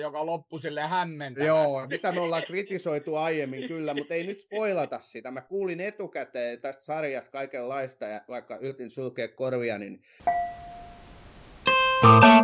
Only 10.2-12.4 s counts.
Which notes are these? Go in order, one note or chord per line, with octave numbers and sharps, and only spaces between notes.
F5
C5
A2 A#4 D6 D#6
A3 A#3 C#5 E5 A5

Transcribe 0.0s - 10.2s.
joka loppui sille hämmentävästi. Joo, mitä me ollaan kritisoitu aiemmin kyllä, mutta ei nyt spoilata sitä. Mä kuulin etukäteen tästä sarjasta kaikenlaista, ja vaikka yritin sulkea korvia, niin